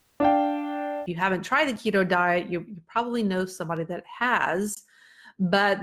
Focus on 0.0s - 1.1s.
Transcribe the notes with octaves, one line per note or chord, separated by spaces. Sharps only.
D4 F5 G5